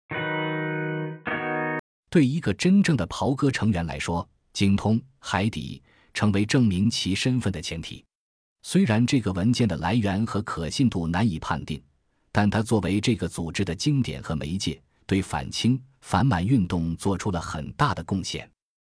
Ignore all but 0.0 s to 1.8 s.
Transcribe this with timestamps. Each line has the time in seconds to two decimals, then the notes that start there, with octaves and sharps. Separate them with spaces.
0.11 D#3 F#3 D#4 B4
1.27 D#3 B3 D#4 F#4 C#5